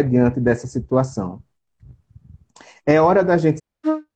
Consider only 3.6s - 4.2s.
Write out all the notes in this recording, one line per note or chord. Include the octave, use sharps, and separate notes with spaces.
D#4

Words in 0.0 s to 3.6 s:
diante dessa situação. É hora da gente